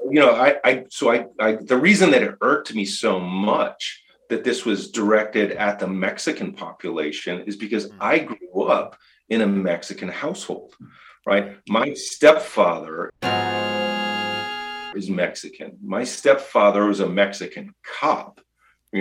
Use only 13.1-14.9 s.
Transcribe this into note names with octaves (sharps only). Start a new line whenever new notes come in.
G#2 F3 F#3 B3 G#4 F6